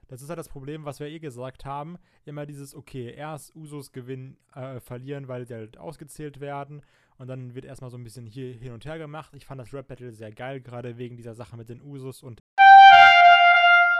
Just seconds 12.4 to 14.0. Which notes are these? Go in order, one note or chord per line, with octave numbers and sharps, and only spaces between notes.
G5
F5
F5
F5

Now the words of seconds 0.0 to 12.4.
Das ist halt das Problem, was wir eh gesagt haben. Immer dieses, okay, erst Usos gewinnen, äh, verlieren, weil sie halt ausgezählt werden. Und dann wird erstmal so ein bisschen hier hin und her gemacht. Ich fand das Rap Battle sehr geil, gerade wegen dieser Sache mit den Usos und